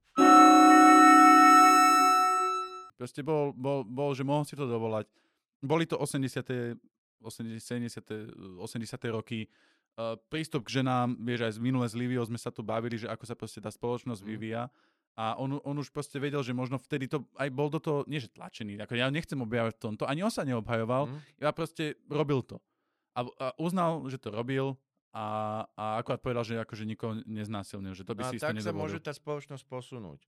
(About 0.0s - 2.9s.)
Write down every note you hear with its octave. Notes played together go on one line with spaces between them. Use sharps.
C#4 D#4 F#4 E6